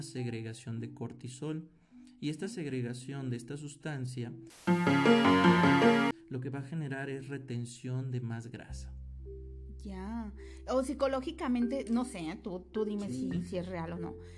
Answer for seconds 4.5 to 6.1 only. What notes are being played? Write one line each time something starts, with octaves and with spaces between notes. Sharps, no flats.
F3
C#3
A#3
F#2
F3
C#3
A#3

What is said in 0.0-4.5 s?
segregación de cortisol. Y esta segregación de esta sustancia